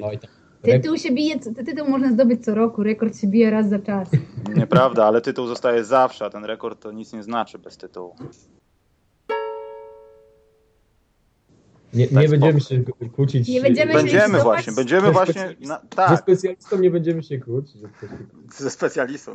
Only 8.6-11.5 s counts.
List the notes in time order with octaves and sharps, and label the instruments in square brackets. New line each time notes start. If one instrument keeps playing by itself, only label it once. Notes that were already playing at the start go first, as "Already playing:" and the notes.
[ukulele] A4 C#5 A#5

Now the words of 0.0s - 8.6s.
Tak. Tytuł się bije, tytuł można zdobyć co roku, rekord się bije raz za czas. Nieprawda, ale tytuł zostaje zawsze, a ten rekord to nic nie znaczy bez tytułu.